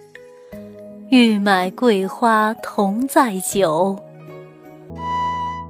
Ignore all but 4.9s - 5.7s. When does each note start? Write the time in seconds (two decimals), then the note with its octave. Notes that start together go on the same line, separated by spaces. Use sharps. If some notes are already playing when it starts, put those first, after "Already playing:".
Already playing: E2 E3 A3
5.00 B5